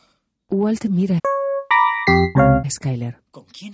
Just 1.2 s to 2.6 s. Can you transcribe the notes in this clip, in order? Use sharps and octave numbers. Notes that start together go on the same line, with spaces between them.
C#5
A#5 B5 D6 A#6
F2 G4 B6 C7
C#2 C3 C#5 F5